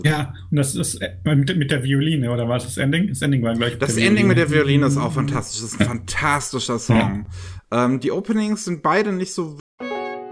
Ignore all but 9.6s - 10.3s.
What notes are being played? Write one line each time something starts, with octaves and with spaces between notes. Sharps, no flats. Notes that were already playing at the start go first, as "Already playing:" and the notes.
B3 C#5
G#4
F#4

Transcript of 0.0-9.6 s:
Ja, und das ist äh, mit, mit der Violine, oder war es das Ending? Das Ending war gleich. Das Ending mit der Violine ist auch fantastisch. Das ist ein fantastischer Song. Ähm, die Openings sind beide nicht so